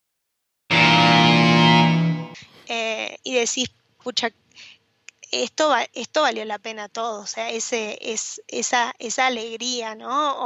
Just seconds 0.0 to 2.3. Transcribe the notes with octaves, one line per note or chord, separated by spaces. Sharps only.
A#2 E3 D4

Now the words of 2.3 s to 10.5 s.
eh, y decís, pucha, esto, esto valió la pena todo, o sea, ese, es, esa, esa alegría, ¿no?